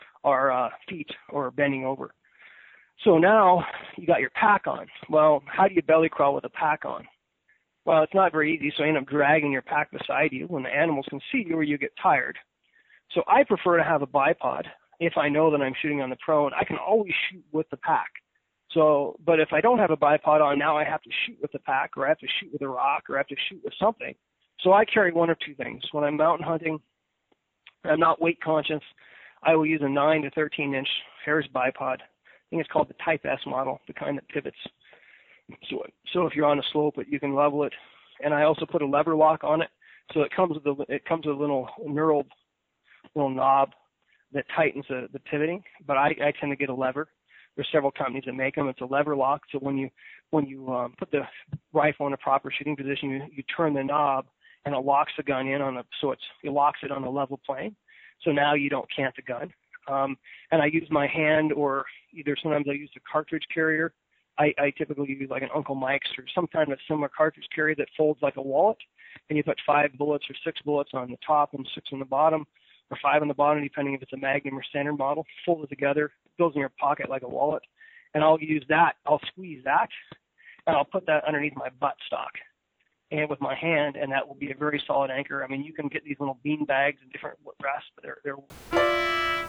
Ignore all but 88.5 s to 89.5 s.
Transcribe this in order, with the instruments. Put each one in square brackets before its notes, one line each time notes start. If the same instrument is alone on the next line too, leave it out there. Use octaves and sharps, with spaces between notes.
[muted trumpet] E4 [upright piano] F4 D5